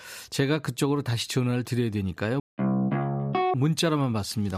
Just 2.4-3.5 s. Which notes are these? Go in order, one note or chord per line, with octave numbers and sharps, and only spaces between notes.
C2
C#2
F#4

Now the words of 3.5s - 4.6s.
문자로만 받습니다.